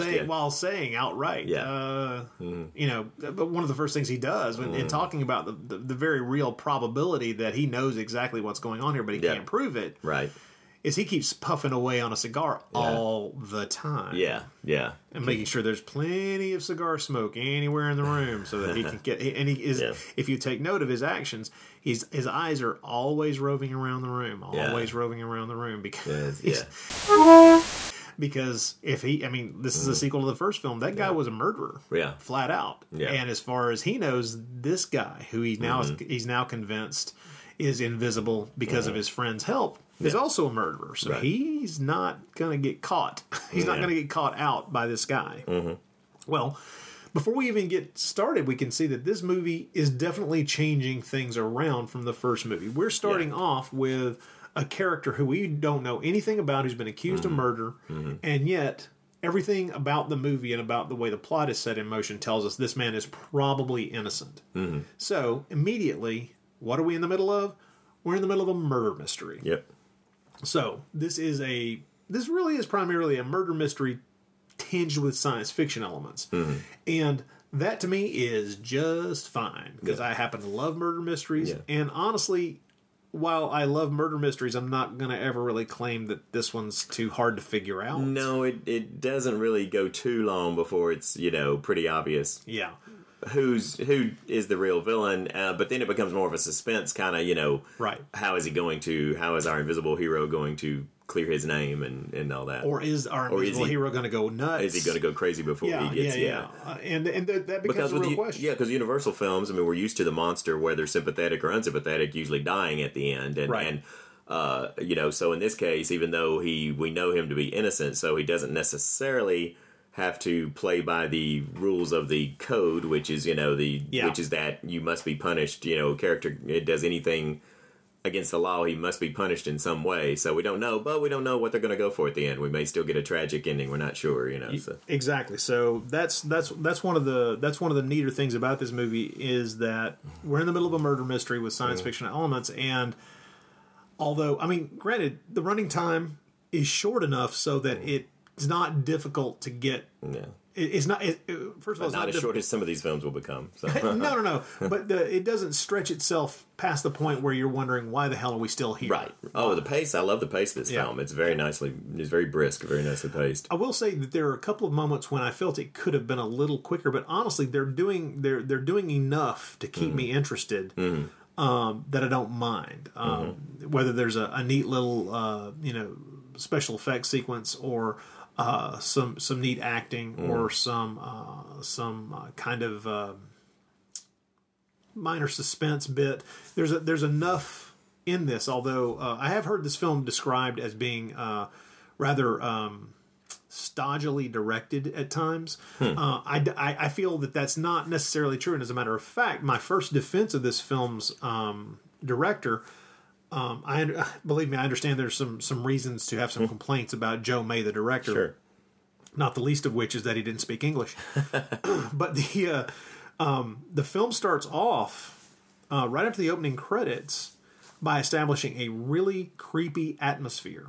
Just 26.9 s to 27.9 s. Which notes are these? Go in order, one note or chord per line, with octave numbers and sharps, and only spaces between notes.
G#4
D#4
E4